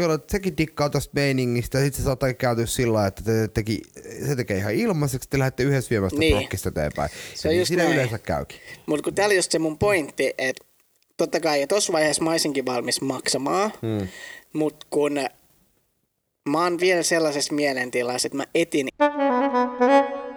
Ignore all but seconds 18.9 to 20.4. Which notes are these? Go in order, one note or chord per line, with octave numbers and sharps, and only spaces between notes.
D4
C#4
B3
C#4
B3
B3
C#4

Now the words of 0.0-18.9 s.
olla, että sekin dikkaa tosta meiningistä ja sit se saattaa kääntyä sillä että te teki, se tekee ihan ilmaiseksi, te lähdette yhdessä viemästä niin. prokkista eteenpäin. Se on niin just siinä näin. yleensä käykin. Mutta kun täällä just se mun pointti, että totta kai, ja tuossa vaiheessa mä olisinkin valmis maksamaan, hmm. mutta kun mä oon vielä sellaisessa mielentilassa, että mä etin